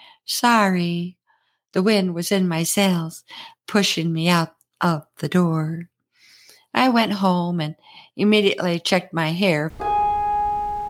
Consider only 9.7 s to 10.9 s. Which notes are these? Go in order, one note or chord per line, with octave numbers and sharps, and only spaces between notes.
G#4 G#5